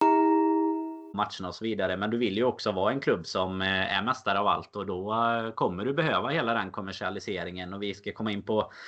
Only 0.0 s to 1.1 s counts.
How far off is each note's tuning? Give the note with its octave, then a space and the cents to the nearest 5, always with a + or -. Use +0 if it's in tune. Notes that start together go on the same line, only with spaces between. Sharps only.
E4 -35 G4 +45 A#5 +0